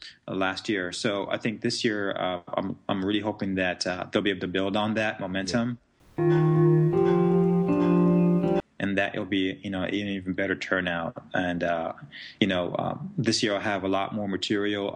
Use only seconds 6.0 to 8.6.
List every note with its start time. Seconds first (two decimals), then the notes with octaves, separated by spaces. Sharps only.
6.18 D#3 F4
6.55 F4
6.93 F3 G4
7.30 G4
7.68 F3 D4
8.05 D4
8.43 F3 G3